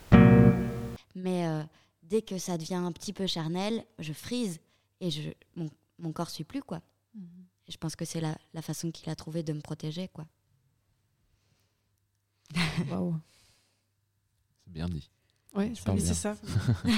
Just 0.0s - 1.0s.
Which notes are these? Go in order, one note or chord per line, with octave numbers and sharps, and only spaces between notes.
C2 A#2 F#3 A#3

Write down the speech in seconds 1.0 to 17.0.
Mais euh, dès que ça devient un petit peu charnel, je frise et je, mon, mon corps suit plus, quoi. Et je pense que c'est la, la façon qu'il a trouvé de me protéger, quoi. Waouh. C'est bien dit. Ouais, Oui, c'est ça.